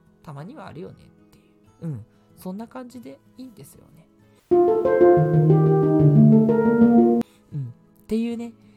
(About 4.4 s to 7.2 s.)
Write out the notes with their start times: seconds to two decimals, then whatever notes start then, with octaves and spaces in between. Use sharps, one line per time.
4.51 F4
4.68 A4
4.85 C5
5.01 F4
5.17 D#3
5.33 D#3
5.50 G4
5.66 G4
5.83 D#4
5.99 D3
6.15 A3
6.32 A4
6.49 A#4
6.65 A#3
6.81 A#3
6.98 F4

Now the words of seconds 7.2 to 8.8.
うん、っていうね、